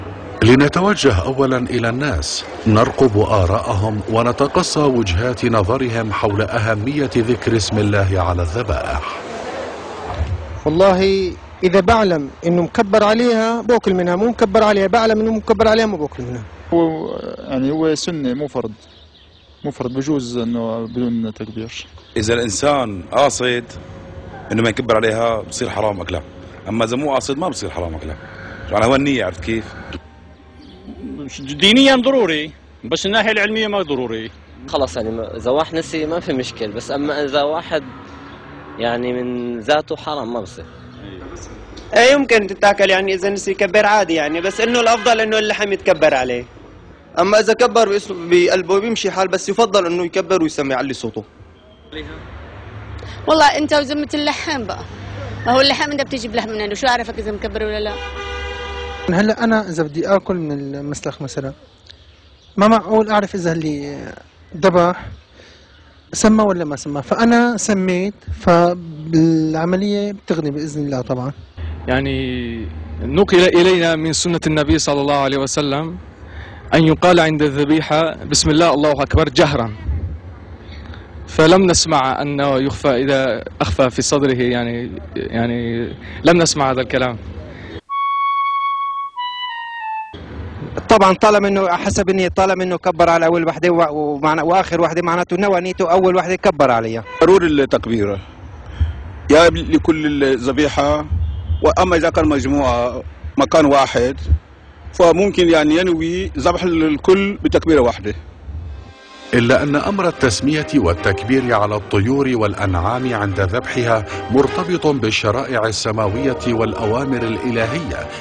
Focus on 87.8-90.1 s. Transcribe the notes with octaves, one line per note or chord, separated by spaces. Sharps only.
C#6
B5
A#5
A5